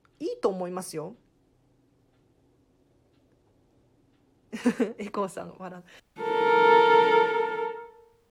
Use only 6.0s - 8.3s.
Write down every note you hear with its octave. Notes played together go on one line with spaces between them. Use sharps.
A4 A#4